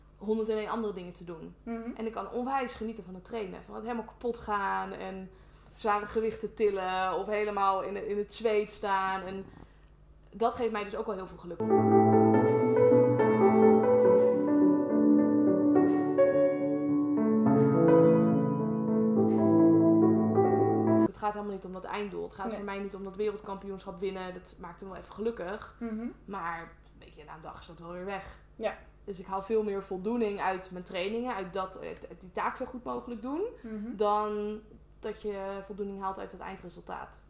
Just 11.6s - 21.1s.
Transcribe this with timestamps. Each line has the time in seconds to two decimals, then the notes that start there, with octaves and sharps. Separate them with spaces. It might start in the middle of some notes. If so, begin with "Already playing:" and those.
Already playing: A2 A3 A4
11.70 G4
11.77 A2
11.91 G4
12.06 A2
12.12 A4
12.34 B2 A4
12.62 B2
12.76 B4
12.91 B2
13.19 A3 A4
13.41 G4
13.48 A3
13.62 A4
13.76 A3
13.83 B4
14.05 F#3 B4
14.33 D3
14.48 D4
14.62 F#3
14.90 A3 D4
15.18 D3 D4
15.47 F#3 D4
15.75 D3 F#4
16.04 D3
16.18 C#5
16.32 D3
16.60 D3
16.89 D3
17.17 A3
17.46 C#3 A4
17.74 E3
17.88 B4
18.02 A3
18.32 C#3
18.59 A3
18.88 A3
19.16 A2 G4
19.38 E4
19.45 E3
19.59 E4
19.73 A2
19.80 E4
20.02 A2 F#4
20.30 A2 G4
20.44 F#4
20.59 A2
20.87 A2 E4